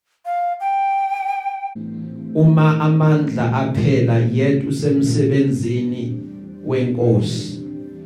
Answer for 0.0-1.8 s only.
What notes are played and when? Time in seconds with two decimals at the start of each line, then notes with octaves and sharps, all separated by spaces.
0.25 F5
0.60 G5